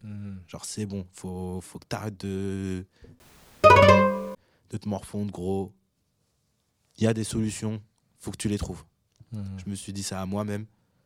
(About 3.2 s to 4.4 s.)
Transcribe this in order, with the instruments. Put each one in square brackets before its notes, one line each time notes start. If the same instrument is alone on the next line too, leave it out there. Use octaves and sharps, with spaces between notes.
[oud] D#5
B4
C#5
D5
C5